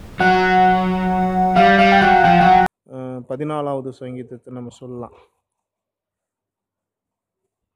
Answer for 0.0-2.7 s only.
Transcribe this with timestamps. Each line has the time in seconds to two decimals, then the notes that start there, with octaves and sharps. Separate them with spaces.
0.20 F#3 F#5
1.56 G3 F5
1.79 G3 F5
1.92 G5
2.01 F#3 F#5
2.24 F3 G5
2.40 F#3 F#5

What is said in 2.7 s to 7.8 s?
பதினாலாவது சங்கீதத்தை நம்ம சொல்லலாம்.